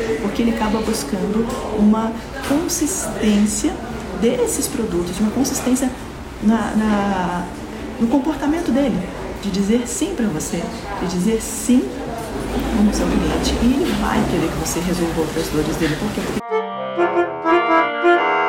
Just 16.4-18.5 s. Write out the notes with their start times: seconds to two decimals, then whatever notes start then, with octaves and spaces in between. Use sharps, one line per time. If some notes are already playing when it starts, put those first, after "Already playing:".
Already playing: A#3
16.50 G3 A4
16.74 C3
16.98 E2 F4
17.15 F4
17.22 E2
17.44 A#3 E4
17.51 F4
17.68 D4 E4
17.92 A#3
18.04 F4
18.15 E2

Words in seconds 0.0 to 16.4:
porque ele acaba buscando uma consistência desses produtos, uma consistência na, na, no comportamento dele, de dizer sim para você, de dizer sim como seu cliente e ele vai querer que você resolva outras dores dele, porque porque